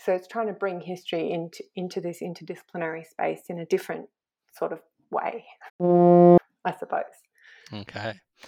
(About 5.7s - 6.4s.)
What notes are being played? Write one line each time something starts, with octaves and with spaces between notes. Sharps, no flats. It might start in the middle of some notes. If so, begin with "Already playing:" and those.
F3